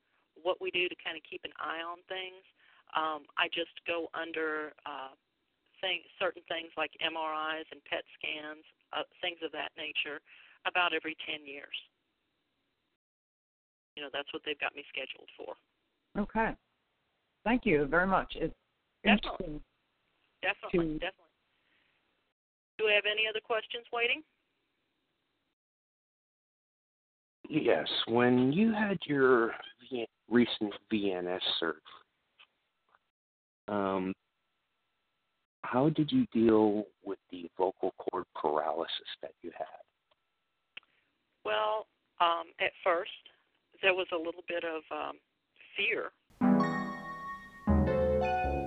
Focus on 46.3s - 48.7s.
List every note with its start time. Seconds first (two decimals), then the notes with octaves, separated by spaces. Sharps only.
46.41 E3 G3 G#3 B3
46.60 C#6 A#6
47.67 D#2 C#3 F#3 G#3
47.86 F#4 A4 C5
48.21 F#5 A5 F#6 D#7
48.44 C#2